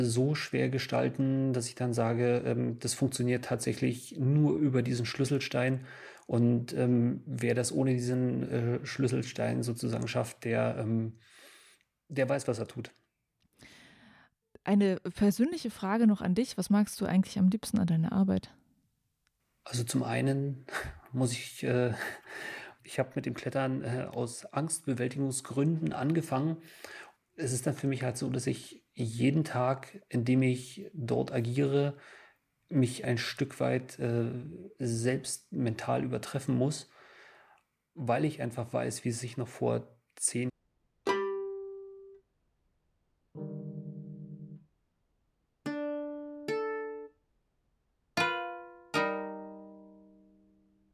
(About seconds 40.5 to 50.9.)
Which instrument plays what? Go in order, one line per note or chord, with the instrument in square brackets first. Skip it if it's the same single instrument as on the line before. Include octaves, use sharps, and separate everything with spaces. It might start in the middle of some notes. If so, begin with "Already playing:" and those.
[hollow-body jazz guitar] G4 B5
[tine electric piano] D3 D#3 G3
[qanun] D4
A4
[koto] F4 B4
G3 D#4 A#4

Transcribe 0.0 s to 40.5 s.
so schwer gestalten, dass ich dann sage, ähm, das funktioniert tatsächlich nur über diesen Schlüsselstein. Und ähm, wer das ohne diesen äh, Schlüsselstein sozusagen schafft, der, ähm, der weiß, was er tut. Eine persönliche Frage noch an dich. Was magst du eigentlich am liebsten an deiner Arbeit? Also zum einen muss ich äh, ich habe mit dem Klettern äh, aus Angstbewältigungsgründen angefangen. Es ist dann für mich halt so, dass ich jeden Tag, indem ich dort agiere, mich ein Stück weit äh, selbst mental übertreffen muss, weil ich einfach weiß, wie es sich noch vor zehn